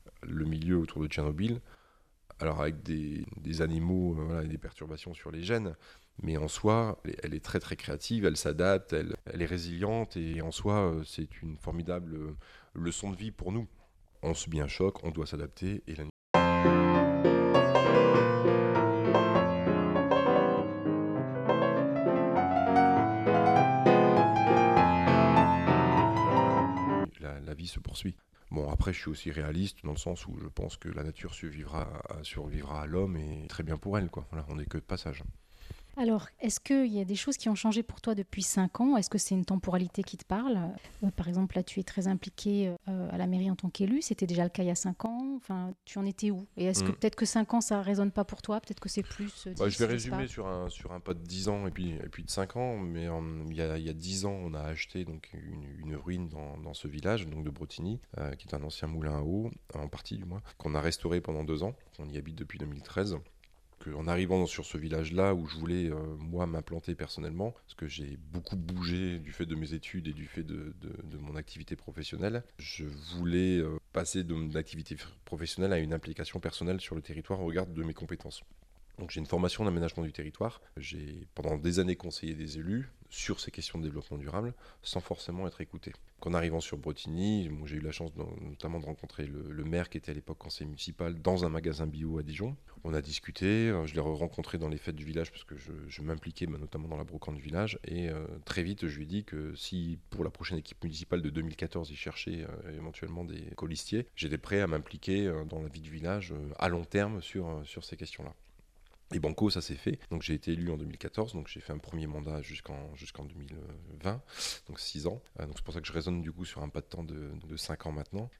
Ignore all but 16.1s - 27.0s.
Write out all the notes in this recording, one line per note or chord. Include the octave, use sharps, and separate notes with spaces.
F2 C5
D3 F3
C#3 D5
F3 A#3
C3 C#5
C5
E3 G3 A#3
B4
A#2 B4
F3 A#3
A2 A#4
F3 A3
C5
F2 C#5
D3 F3 G#3
C#3 C#5
C5
C#5
E3 G3 B3
C#5
G#2
D#3 G#3
C3
B4
E3 A3 C5
C#5
C#3 D5
E5
F3 A3 C4
E5
F#2 F#5
E5
F5
C#3 F#3 A#3
F#5
A2
E3 G#3 B3
F5
F#5
C3 G5
F3 G#3 B3
A2 G#5
G5
F3 A#3
G5
F2 G#5
C3 E3 A3
F2 A5
C3 D#3 F#3
B5
A2 A#5
B5
E3 G3 C4
A#5
B5
F#2 A#5
B5
D3 G3